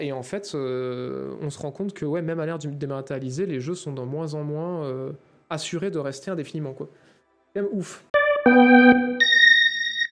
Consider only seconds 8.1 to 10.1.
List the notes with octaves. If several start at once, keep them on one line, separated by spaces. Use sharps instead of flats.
D5
B3 G5
A#6